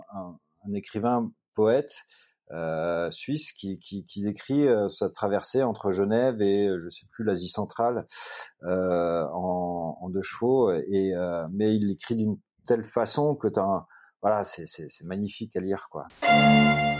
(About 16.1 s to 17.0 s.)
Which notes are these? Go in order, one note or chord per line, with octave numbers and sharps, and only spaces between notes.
D2 F5